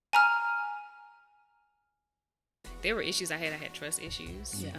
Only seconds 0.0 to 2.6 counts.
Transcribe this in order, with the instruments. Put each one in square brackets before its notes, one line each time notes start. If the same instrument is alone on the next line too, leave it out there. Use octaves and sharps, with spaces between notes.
[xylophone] G#5 A#5 F6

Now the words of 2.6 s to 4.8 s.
there were issues I had. I had trust issues. Yeah.